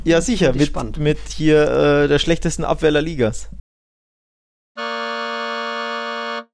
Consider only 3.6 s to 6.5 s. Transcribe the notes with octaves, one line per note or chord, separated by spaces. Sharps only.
A#3 D5 C#6 D#6 F6 F#6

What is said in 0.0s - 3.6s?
Ja, sicher. Mit, spannend. mit hier äh, der schlechtesten Abwehr der Ligas.